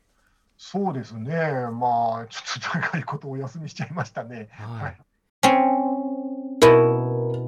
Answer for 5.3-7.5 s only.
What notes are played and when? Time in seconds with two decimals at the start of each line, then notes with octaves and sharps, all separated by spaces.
5.43 C4 C#4
6.62 B2 E4 A#4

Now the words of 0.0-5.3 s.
そうですね、まあちょっと長いことお休みしちゃいましたね。はい、はい。